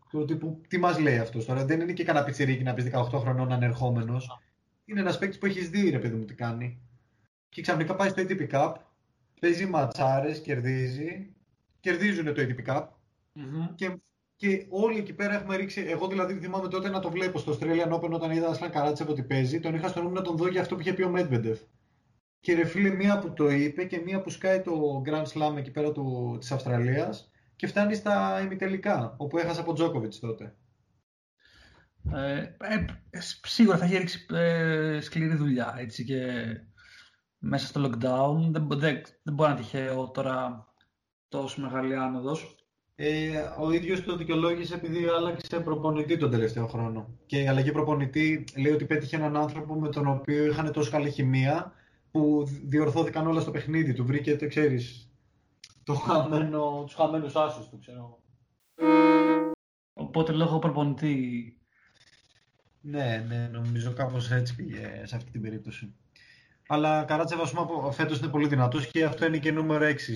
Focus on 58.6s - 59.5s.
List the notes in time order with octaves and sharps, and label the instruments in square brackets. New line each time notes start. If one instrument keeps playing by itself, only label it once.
[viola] E3 D#4